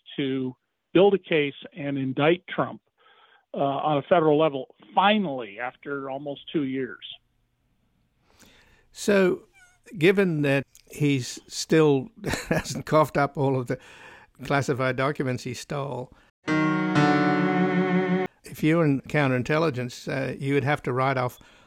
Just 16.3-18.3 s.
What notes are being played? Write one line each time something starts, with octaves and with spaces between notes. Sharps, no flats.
D#3 F#3
D3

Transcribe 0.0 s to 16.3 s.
to build a case and indict Trump uh, on a federal level, finally, after almost two years. So, given that he's still hasn't coughed up all of the classified documents he stole,